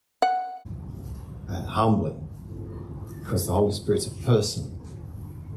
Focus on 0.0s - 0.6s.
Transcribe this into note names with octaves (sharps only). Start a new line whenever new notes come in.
F#5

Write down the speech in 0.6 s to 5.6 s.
uh, humbly because the Holy Spirit's a person.